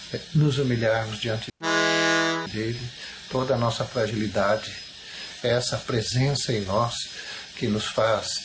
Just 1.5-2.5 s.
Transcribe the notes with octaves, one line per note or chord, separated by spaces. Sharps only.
E3 G#3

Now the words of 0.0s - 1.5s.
nos humilharmos diante